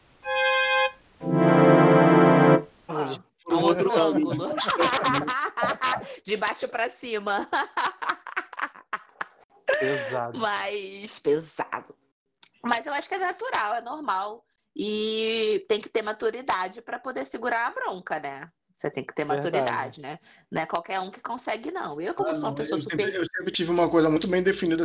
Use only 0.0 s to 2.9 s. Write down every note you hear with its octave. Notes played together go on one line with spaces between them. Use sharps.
C5 G#5
D3 D#3 F3 C4 E4